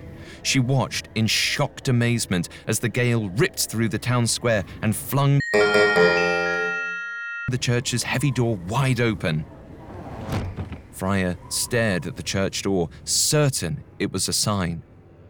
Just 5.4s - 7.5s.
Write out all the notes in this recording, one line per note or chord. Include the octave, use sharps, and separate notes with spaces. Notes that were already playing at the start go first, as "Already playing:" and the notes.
Already playing: A#6
G#2
F6
G#2
F6
F2
E7
G#6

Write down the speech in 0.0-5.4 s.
She watched in shocked amazement as the gale ripped through the town square and flung